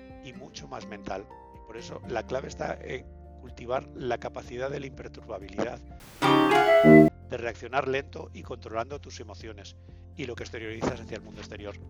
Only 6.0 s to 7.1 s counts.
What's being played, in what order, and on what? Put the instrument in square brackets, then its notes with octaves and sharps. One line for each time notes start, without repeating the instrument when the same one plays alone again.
[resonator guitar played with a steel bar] C#3 F3 G4 [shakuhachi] D#4
[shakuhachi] F4 [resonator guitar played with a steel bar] G#4 F#5
[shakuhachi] E5
[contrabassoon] D#2